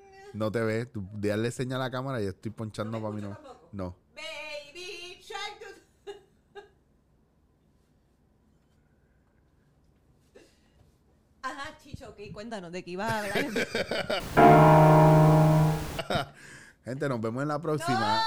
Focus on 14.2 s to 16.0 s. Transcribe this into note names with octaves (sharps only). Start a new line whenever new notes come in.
D2 D#3 F5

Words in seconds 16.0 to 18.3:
Gente, nos vemos en la próxima.